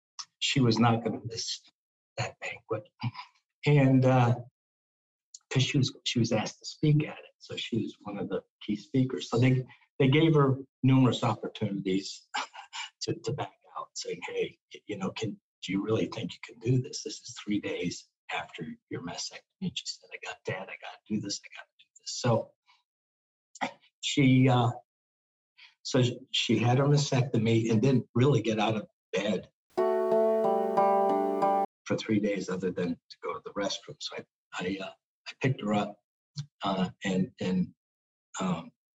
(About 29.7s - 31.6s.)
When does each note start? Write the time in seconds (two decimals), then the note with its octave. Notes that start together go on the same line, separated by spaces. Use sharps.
29.77 A3 F#4
30.11 A3
30.44 G3
30.77 G3
31.09 D4
31.42 G3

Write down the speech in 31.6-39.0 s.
for three days other than to go to the restroom. So I, I, uh, I picked her up uh, and, and um,